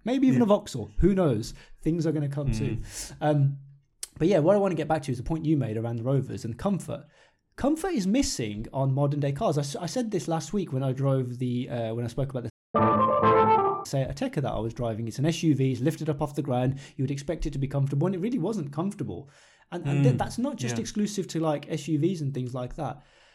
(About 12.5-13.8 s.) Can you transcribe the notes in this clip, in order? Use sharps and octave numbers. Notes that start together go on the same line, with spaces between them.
A2 A3 D5
D5
C5
D5
A2 A3 C5
A4
A4
G4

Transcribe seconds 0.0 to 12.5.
Maybe even a Vauxhall. Who knows? Things are going to come Mm. soon. Um, but yeah, what I want to get back to is the point you made around the Rovers and comfort. Comfort is missing on modern day cars. I said this last week when I drove the uh, when I spoke about the